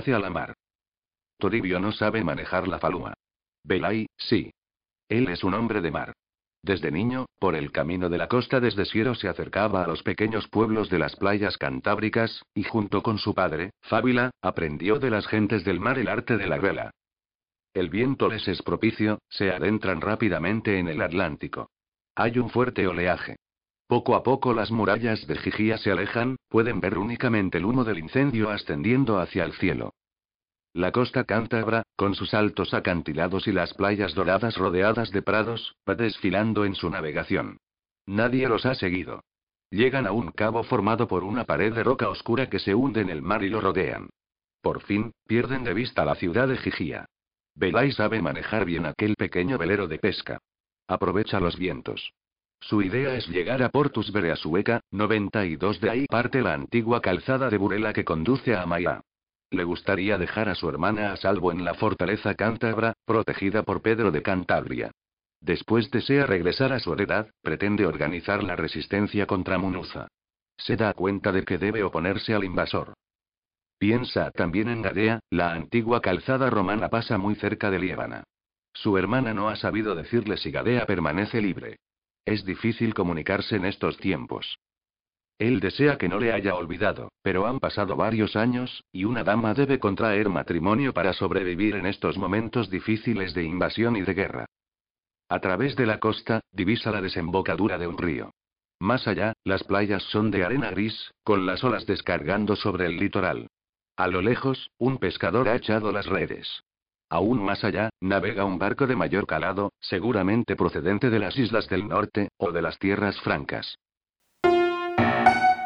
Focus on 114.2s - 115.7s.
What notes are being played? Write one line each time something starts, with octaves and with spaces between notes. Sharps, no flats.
F4
A#1
F#5